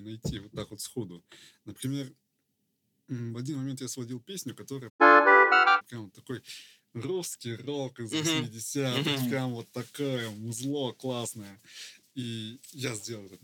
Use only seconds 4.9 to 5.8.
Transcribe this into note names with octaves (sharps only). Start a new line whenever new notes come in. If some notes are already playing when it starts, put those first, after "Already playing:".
D4 F4 A4 G#5
G4 B4
F#5 E6 F6
G5 D6 F6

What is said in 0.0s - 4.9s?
найти вот так вот сходу. Например, в один момент я сводил песню, которая